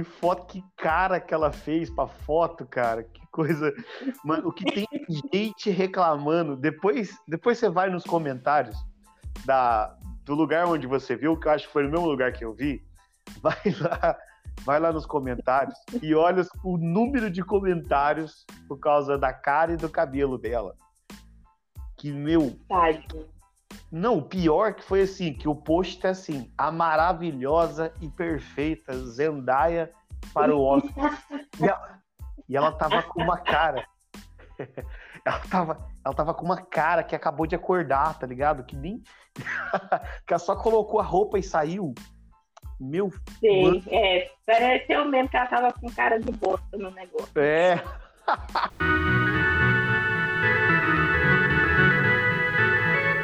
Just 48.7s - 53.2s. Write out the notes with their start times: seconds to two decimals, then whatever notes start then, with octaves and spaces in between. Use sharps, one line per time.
48.80 E2 D#4 F#4
49.07 B2 F#3
49.26 G#4
49.34 E2 F#4 A4
49.61 B2 F#3
49.88 A2
50.15 E3
50.42 A2 G#4 B4
50.56 F#4 A4
50.69 E3 E4
50.83 D#4 F#4
50.96 D#2 F#4 A4
51.13 G#4 B4
51.23 C#3 F#3
51.32 F#4 A4
51.50 D#2 F#4 A4
51.63 E4 G#4
51.77 C#3 F#3 F#4 A4
51.91 G#4 B4
52.04 A2 G#4 B4
52.31 E3
52.53 B4
52.58 A2 F#4 A4
52.76 G#4 B4
52.85 E3
52.94 A4 C#5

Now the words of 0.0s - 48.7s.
foto, que cara que ela fez pra foto, cara. Que coisa. Mano, o que tem gente reclamando. Depois, depois você vai nos comentários da, do lugar onde você viu, que eu acho que foi no mesmo lugar que eu vi. Vai lá, vai lá nos comentários e olha o número de comentários por causa da cara e do cabelo dela. Que, meu. Tadinho. Não, o pior que foi assim, que o post tá assim, a maravilhosa e perfeita Zendaya para o Oscar. e, ela, e ela tava com uma cara. ela tava, ela tava com uma cara que acabou de acordar, tá ligado? Que nem. que ela só colocou a roupa e saiu. Meu. Sim, mano... é. Pareceu mesmo que ela tava com cara de bosta no negócio. É.